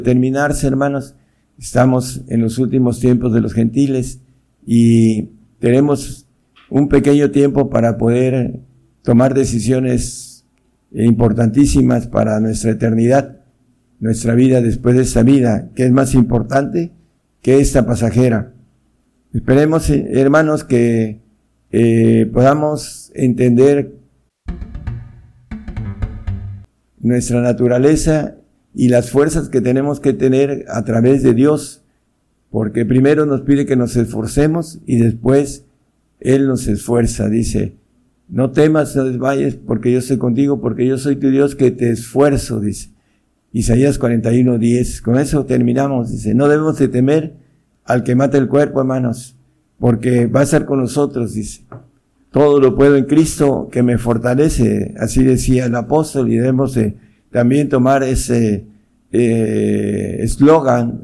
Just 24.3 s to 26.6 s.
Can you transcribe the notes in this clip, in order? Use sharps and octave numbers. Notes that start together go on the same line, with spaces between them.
F3
A3
D3
A#2
A3
F3
A2
G2
A2
G2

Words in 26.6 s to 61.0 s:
nuestra naturaleza y las fuerzas que tenemos que tener a través de Dios, porque primero nos pide que nos esforcemos y después Él nos esfuerza, dice, no temas, no desmayes, porque yo soy contigo, porque yo soy tu Dios que te esfuerzo, dice. Isaías 41, 10. Con eso terminamos. Dice, no debemos de temer al que mata el cuerpo, hermanos, porque va a estar con nosotros, dice. Todo lo puedo en Cristo que me fortalece. Así decía el apóstol y debemos de también tomar ese eh, eslogan